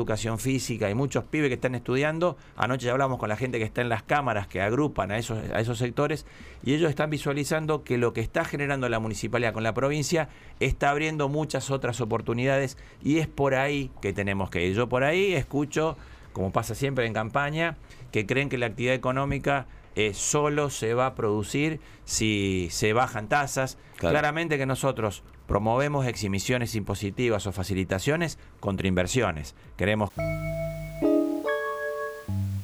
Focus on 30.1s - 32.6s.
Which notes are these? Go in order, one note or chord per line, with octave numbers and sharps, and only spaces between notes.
G1 D#3 E5 C#7
D4 E4 G#4 D#5
A4 D5 C#6 G#6
G2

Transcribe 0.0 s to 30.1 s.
educación física, hay muchos pibes que están estudiando. Anoche ya hablamos con la gente que está en las cámaras que agrupan a esos, a esos sectores y ellos están visualizando que lo que está generando la municipalidad con la provincia está abriendo muchas otras oportunidades y es por ahí que tenemos que ir. Yo por ahí escucho, como pasa siempre en campaña, que creen que la actividad económica eh, solo se va a producir si se bajan tasas. Claro. Claramente que nosotros promovemos exhibiciones impositivas o facilitaciones contra inversiones. Queremos